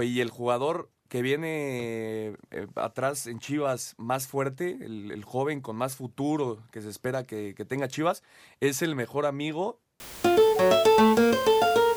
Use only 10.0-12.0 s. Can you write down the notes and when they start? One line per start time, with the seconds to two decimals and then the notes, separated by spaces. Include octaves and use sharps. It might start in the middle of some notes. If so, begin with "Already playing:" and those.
10.24 F4
10.37 A4
10.59 F#3
10.71 E5
10.85 A4
10.98 A3
11.17 A#3
11.32 C5
11.46 A4
11.62 F5
11.76 A#4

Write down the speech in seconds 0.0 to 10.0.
Oye, y el jugador que viene eh, atrás en Chivas más fuerte, el, el joven con más futuro que se espera que, que tenga Chivas, es el mejor amigo